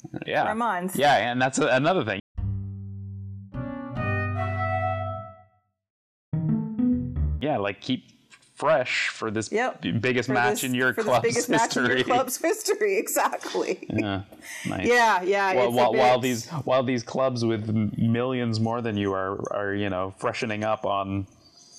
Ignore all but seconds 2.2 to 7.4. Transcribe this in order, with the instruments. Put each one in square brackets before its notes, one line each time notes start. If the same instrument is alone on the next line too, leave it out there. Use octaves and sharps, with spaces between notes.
[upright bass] G2
[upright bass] B2 [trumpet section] C#4 D4 D5
[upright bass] G2 B2 [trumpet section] G4 D#5 F#5
[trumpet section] E5 [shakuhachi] F#5
[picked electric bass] D#3
A3
B3
F1
D2